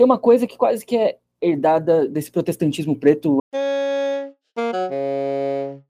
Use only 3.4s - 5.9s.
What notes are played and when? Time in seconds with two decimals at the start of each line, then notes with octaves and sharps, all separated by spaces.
3.54 C#4
4.57 A#3
4.73 F#3
4.91 C#3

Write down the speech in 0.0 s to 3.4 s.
uma coisa que quase que é herdada desse protestantismo preto